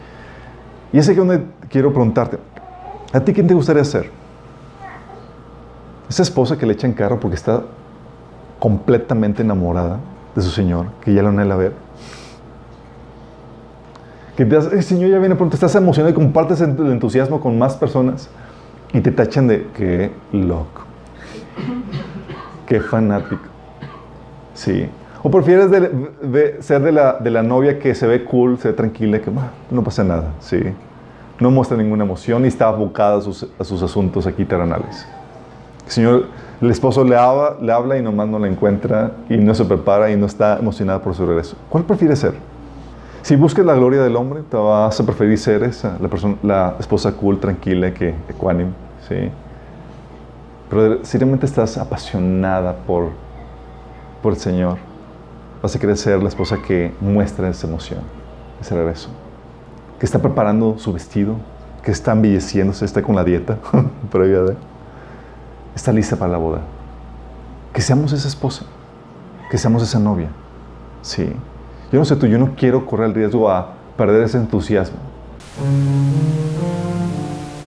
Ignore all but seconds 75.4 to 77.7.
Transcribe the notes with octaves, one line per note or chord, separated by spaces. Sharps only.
G2 C#3
D#3
G#2 F3
D3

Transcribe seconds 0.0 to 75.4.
Y ese es donde quiero preguntarte, ¿a ti quién te gustaría ser? Esa esposa que le echa en carro porque está completamente enamorada de su Señor, que ya lo anhela ver que te el Señor ya viene pronto, estás emocionado y compartes el entusiasmo con más personas y te tachan de qué loco, qué fanático. Sí. ¿O prefieres de- de- ser de la, de la novia que se ve cool, se ve tranquila, que "Ah, no pasa nada, sí? No muestra ninguna emoción y está abocada a sus, a sus asuntos aquí terrenales. El Señor, el esposo le habla, le habla y nomás no la encuentra y no se prepara y no está emocionada por su regreso. ¿Cuál prefieres ser? Si buscas la gloria del hombre, te vas a preferir ser esa, la, persona, la esposa cool, tranquila, que ecuánime, ¿sí? Pero si realmente estás apasionada por, por el Señor, vas a querer ser la esposa que muestra esa emoción, ese regreso. Que está preparando su vestido, que está embelleciéndose, está con la dieta previa de... Está lista para la boda. Que seamos esa esposa, que seamos esa novia. Sí. Yo no sé tú, yo no quiero correr el riesgo a perder ese entusiasmo